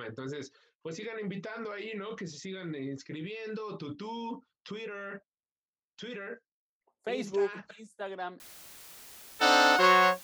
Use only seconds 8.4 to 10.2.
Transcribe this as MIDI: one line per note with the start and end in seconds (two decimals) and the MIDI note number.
9.41 9.78 60
9.41 9.78 62
9.41 9.78 63
9.41 9.78 69
9.41 9.78 78
9.79 10.10 54
9.79 10.10 66
9.79 10.10 72
9.79 10.10 73